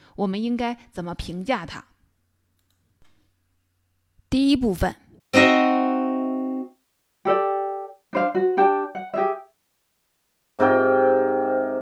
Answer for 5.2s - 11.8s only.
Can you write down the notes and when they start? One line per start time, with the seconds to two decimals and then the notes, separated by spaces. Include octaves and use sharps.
5.33 C4 D#4 F#4 D#5 E5
7.25 G4 A4 D5 G5
8.13 D4 C5 F5
8.35 F#4
8.57 D4 G4 G5 A5
8.95 F#5
9.14 G4 G#4 E5
10.59 G#2 C3 A#4 G5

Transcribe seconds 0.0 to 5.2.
我们应该怎么评价他？第一部分。